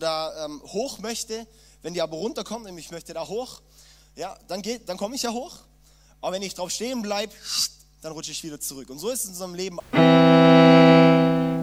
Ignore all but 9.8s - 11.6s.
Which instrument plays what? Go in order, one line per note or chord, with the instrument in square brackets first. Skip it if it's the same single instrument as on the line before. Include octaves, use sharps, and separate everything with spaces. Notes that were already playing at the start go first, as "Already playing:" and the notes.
[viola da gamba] E3 C4